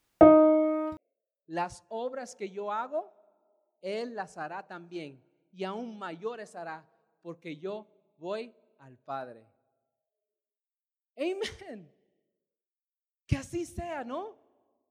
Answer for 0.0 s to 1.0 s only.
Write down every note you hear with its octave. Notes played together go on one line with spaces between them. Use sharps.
D#4